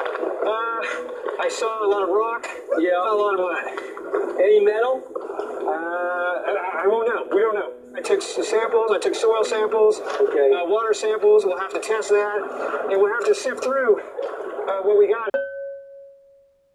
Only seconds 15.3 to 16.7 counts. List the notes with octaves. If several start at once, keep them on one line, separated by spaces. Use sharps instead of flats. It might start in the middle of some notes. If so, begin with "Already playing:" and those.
C#5